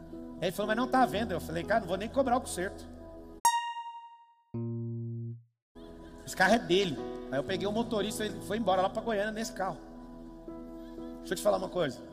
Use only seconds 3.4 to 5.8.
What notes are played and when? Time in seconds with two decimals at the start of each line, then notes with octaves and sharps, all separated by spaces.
3.45 A#5
4.54 A#2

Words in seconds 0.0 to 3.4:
Aí ele falou, mas não está vendo. Eu falei, cara, não vou nem cobrar o conserto.